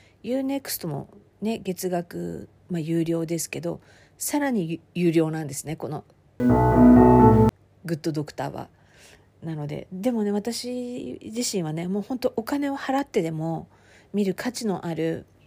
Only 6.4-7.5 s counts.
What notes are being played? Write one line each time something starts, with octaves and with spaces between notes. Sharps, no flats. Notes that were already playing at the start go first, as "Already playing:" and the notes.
Already playing: B2 B4
B1 D#4
B2 E4
B1 F#4
A2 A4